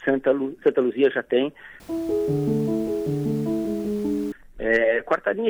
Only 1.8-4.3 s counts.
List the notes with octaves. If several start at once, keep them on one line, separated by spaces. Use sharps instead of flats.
E4
G#4
D3
A3
E4
G#4
D3
A3
E4
G#3
G#3
D4